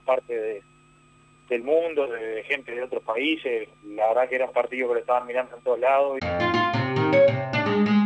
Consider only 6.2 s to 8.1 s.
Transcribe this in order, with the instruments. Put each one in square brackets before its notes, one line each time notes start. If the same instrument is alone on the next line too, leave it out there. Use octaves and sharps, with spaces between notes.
[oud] F2
F4
F4
C3
D#3
C#5
C3
D4
G#3
G#3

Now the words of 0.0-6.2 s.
partes de, del mundo, de, gente de otros países. La verdad que era un partido que lo estaban mirando en todos lados